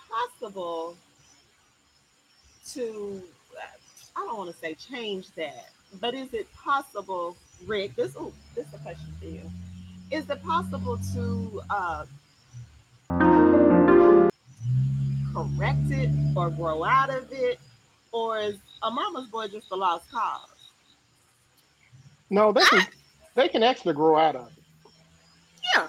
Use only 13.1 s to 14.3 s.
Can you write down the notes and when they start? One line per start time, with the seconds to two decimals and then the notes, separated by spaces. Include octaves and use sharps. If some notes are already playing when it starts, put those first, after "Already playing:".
Already playing: F2
13.20 F3 D#4
13.36 A#3
13.53 D4
13.70 F3
13.88 F4 G4
14.05 G#3